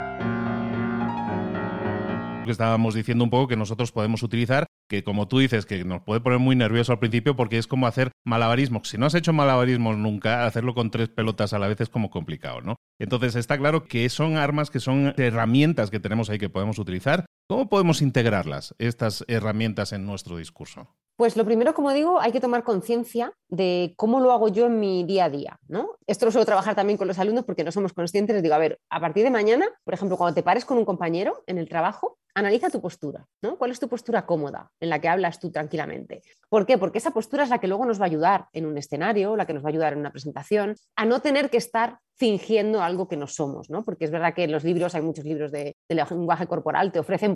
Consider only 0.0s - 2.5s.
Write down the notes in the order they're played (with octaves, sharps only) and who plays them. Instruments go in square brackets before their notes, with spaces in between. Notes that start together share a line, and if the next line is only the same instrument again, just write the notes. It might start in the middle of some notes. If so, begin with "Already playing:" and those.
Already playing: [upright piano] C2 F5
A#2 F#3
C2
A#2 F#3
A#1 G#5
A#5
G#5
G#2 F#3
A#1
G#2 F#3
A#1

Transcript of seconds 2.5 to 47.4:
que estábamos diciendo un poco que nosotros podemos utilizar, que como tú dices, que nos puede poner muy nervioso al principio porque es como hacer malabarismo. Si no has hecho malabarismos nunca, hacerlo con tres pelotas a la vez es como complicado, ¿no? Entonces está claro que son armas, que son herramientas que tenemos ahí que podemos utilizar. ¿Cómo podemos integrarlas, estas herramientas, en nuestro discurso? Pues lo primero, como digo, hay que tomar conciencia de cómo lo hago yo en mi día a día, ¿no? Esto lo suelo trabajar también con los alumnos porque no somos conscientes. Les digo, a ver, a partir de mañana, por ejemplo, cuando te pares con un compañero en el trabajo, analiza tu postura, ¿no? ¿Cuál es tu postura cómoda en la que hablas tú tranquilamente? ¿Por qué? Porque esa postura es la que luego nos va a ayudar en un escenario, la que nos va a ayudar en una presentación, a no tener que estar fingiendo algo que no somos, ¿no? Porque es verdad que en los libros, hay muchos libros de, lenguaje corporal, te ofrecen